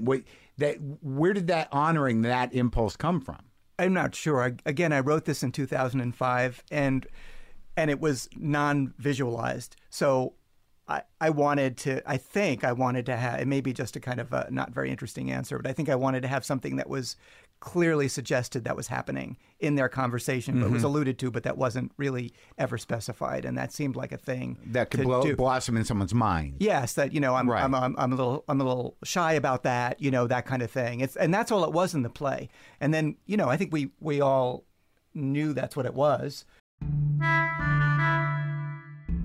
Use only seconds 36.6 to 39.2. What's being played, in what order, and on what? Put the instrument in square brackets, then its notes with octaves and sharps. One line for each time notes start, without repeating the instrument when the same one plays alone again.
[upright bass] D3
[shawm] E4
[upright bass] D3 [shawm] D4
[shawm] D4
E4
[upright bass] E3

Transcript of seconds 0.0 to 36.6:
What that where did that honoring that impulse come from? I'm not sure. I, again, I wrote this in 2005, and and it was non-visualized. So I, I wanted to. I think I wanted to have. It may be just a kind of a not very interesting answer, but I think I wanted to have something that was clearly suggested that was happening in their conversation, but was Mm-hmm. alluded to, but that wasn't really ever specified, and that seemed like a thing That could blow, do. blossom in someone's mind. Yes, that you know, I'm, Right. I'm, I'm I'm a little I'm a little shy about that, you know, that kind of thing. It's and that's all it was in the play. And then you know, I think we we all knew that's what it was,